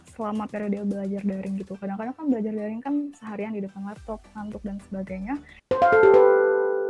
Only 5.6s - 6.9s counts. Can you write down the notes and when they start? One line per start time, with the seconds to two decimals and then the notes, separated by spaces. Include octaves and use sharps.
5.71 C5
5.82 F5
5.93 A4
6.03 G4
6.14 B4